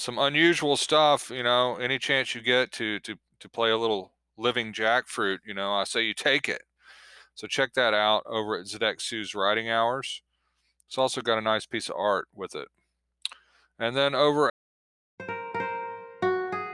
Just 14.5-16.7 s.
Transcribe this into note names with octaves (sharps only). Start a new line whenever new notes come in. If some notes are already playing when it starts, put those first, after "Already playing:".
C5
A#4
A#4
C5
F#4
G#4